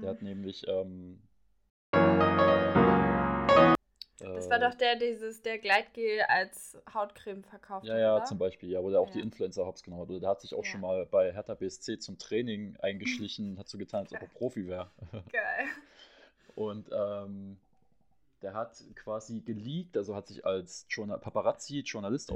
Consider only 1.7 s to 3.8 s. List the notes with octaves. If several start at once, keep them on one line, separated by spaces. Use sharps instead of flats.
F#2 E3 A#3 C#5
D#5
C#5
D#5
C#2 C#3 F#3 A#3
C#5
E3 B3 D#5